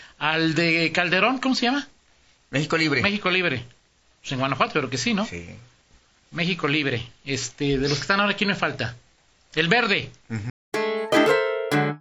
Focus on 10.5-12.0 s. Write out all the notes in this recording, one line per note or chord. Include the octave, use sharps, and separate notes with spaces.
G#3 A3
A3 D4 E4 G4 A4 D#5
A4 A#4 C5 E5
D3 F#3 G#3